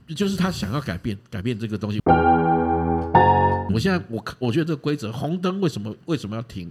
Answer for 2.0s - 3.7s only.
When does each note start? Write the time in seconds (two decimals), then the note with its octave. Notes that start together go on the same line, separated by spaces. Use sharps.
2.06 E2 B4 G5 F6
3.14 F#1 F#4 G#5 A#5 A6